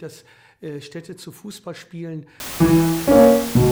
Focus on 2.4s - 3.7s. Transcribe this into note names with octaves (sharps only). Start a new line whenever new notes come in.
E3
A#3 C#4
B2